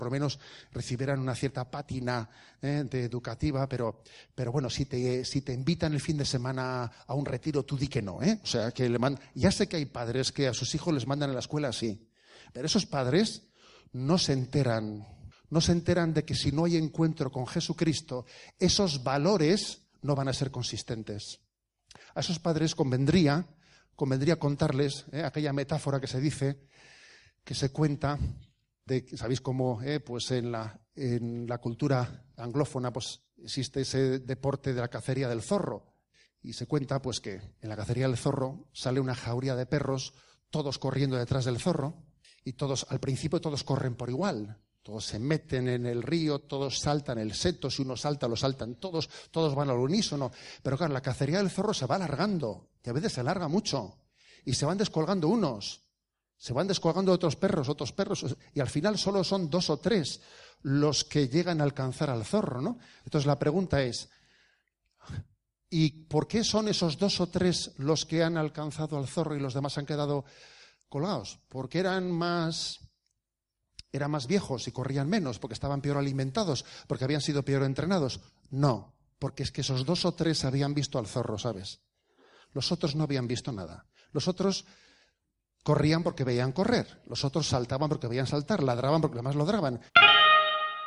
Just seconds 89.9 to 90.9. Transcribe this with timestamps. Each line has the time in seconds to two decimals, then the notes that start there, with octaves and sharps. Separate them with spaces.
89.96 F5
90.02 G#4
90.08 D#5